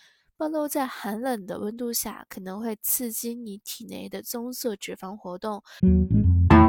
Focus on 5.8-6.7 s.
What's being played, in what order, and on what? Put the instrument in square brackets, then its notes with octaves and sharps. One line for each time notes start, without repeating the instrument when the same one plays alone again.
[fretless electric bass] D#2 F#3
A1 G#3
F2
[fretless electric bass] E2 D#3 E3 [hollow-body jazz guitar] A2 E4 A5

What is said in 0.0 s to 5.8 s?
暴露在寒冷的温度下，可能会刺激你体内的棕色脂肪活动，